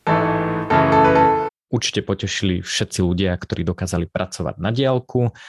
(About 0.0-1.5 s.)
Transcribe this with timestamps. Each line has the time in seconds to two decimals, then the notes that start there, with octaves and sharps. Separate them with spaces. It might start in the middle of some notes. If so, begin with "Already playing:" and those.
0.07 A1 G#2 E3 A3 A4
0.70 F#2 C#3 E3 A3 A4
0.92 A4
1.05 B4
1.15 A4